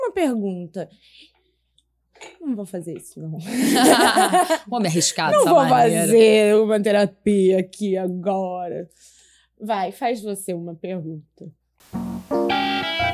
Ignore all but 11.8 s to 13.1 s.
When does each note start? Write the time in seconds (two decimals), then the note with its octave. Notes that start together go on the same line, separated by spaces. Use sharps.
11.93 E1 F#3 A#3
12.31 G#3 C#4 F4 A#4 D5
12.50 F#4 G5 G#5 F6
12.83 E4
12.99 F2 A#2 F5 G5